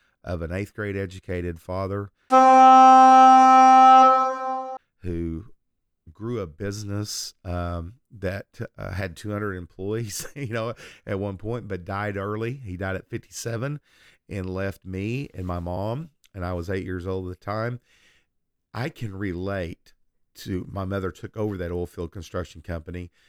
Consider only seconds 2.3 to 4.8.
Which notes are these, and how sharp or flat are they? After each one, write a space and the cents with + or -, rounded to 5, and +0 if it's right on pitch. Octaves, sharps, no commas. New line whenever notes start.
C4 -5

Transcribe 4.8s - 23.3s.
who grew a business um, that uh, had 200 employees, you know, at one point, but died early. He died at 57 and left me and my mom, and I was eight years old at the time. I can relate to my mother took over that oil field construction company